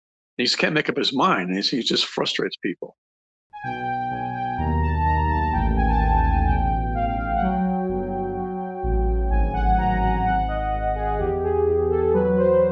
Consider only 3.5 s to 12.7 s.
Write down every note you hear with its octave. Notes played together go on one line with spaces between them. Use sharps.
G#5
B1 G5
G5
B1 G#5
G5
D#2 A#5
A5
D#2 A#5
A5
A1 G5
G#5
A5
A1 G#5
G#5
B1 G5
B1 F5
F5
F#5
F#3 G5
G1
F#3
A1
G#1 G#5
F#5
G#1 A#5
F#5
G#1 F#5
D#5
G#1
G#4
E2 G4
G#4
E2
A4
F#3 B4
C5